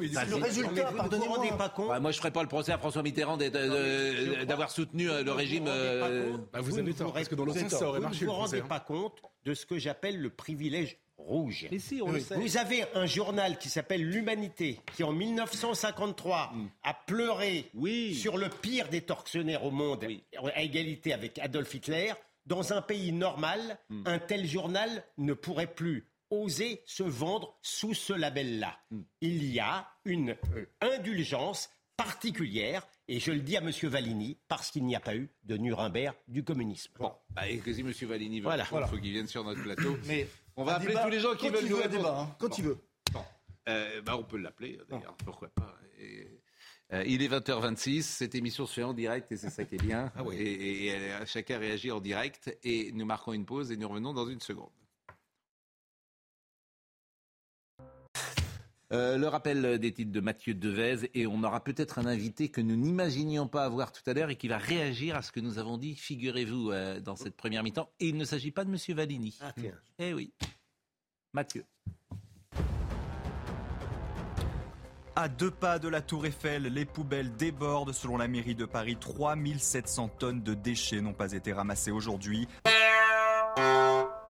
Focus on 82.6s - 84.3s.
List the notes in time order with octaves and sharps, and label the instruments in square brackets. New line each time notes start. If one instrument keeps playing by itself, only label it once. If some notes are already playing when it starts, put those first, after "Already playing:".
[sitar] A3
C3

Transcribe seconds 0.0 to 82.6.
le résultat, pardonnez-moi. pas compte. moi, je ne ferai pas le procès à François Mitterrand d'avoir soutenu euh, le régime. Euh, bah, vous avez tort, parce que dans le sens, ça aurait marché. Vous ne vous rendez pas compte de ce que j'appelle le privilège rouge. Vous avez un journal qui s'appelle L'Humanité, qui en 1953 mm. a pleuré sur le pire des tortionnaires au monde, à égalité avec Adolf Hitler. Dans un pays normal, mm. un tel journal ne pourrait plus oser se vendre sous ce label-là. Mm. Il y a une euh, indulgence particulière, et je le dis à M. Valini, parce qu'il n'y a pas eu de Nuremberg du communisme. Bon, bah, et si M. Valini veut, il faut qu'il vienne sur notre plateau. Mais on va appeler tous les gens qui veulent nous répondre. Débat, hein, quand il veut. Euh, bah, on peut l'appeler, d'ailleurs, pourquoi pas. Euh, il est 20h26, cette émission se fait en direct et c'est ça qui est bien. Ah oui. et, et, chacun réagit en direct et nous marquons une pause et nous revenons dans une seconde. Euh, le rappel des titres de Mathieu Devez et on aura peut-être un invité que nous n'imaginions pas avoir tout à l'heure et qui va réagir à ce que nous avons dit, figurez-vous, euh, dans cette première mi-temps. Et il ne s'agit pas de M. Valini. Ah tiens. Eh oui. Mathieu. À deux pas de la tour Eiffel, les poubelles débordent. Selon la mairie de Paris, 3700 tonnes de déchets n'ont pas été ramassées aujourd'hui.